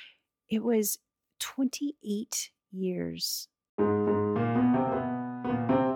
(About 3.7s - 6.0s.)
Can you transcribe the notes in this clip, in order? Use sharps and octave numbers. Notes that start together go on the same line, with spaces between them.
G#2 G#3
G#2 G#3
A#2 A#3
B2 B3
C3 C4
A#3
B2 B3
B3
A#2 A#3
C3 C4